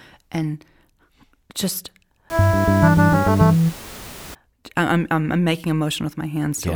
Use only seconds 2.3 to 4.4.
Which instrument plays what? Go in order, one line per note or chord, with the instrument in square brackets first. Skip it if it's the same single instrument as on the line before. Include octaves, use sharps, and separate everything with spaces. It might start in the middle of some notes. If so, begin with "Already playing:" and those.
Already playing: [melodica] E4
[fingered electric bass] G2
G2
G2
[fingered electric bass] E3 [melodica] D4
[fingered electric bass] G2 [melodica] D4
[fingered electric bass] G2 [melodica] C#4
[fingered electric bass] G2 [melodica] A3
[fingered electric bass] E3 [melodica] A3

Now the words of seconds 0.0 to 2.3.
and just